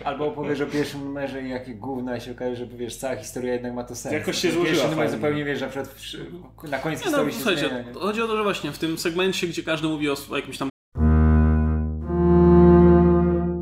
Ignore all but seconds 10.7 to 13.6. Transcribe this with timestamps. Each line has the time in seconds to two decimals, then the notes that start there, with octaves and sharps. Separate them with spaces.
10.97 D#2
12.04 D#2 F3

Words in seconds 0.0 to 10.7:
Albo opowiesz o pierwszym numerze i jakie gówna się okaże, że wiesz, cała historia jednak ma to sens. Jakoś się złożyła Pierwszy numer zupełnie wiesz, że na przykład na koniec nie, no, historii no, się zmienia. Chodzi o to, że właśnie w tym segmencie, gdzie każdy mówi o, o jakimś tam